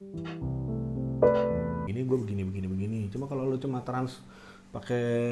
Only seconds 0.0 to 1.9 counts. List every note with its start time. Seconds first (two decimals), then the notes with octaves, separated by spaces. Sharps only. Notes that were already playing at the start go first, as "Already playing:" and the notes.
Already playing: G3
0.14 E3
0.41 C2
0.68 A3
0.95 C3
1.22 A3 B4 D5
1.50 E2